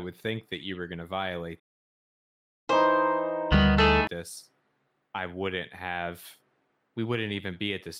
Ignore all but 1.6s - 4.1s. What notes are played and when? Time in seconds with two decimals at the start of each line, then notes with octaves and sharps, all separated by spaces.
2.69 E3 D#4 C5
3.52 D2 D#3 G3 B3
3.78 A3 G#4 A4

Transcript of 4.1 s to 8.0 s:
this, I wouldn't have we wouldn't even be at this